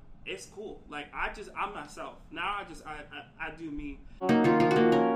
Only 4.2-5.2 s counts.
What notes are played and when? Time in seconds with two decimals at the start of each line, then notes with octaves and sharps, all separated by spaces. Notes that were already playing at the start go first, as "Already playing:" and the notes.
Already playing: F#3 C#4
4.29 A#3 D#4
4.44 D#3 F4
4.60 F3 F4
4.71 F#4
4.76 A#3
4.92 C#4 A#4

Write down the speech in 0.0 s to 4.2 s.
it's cool. Like I just I'm myself. Now I just I, I I do me.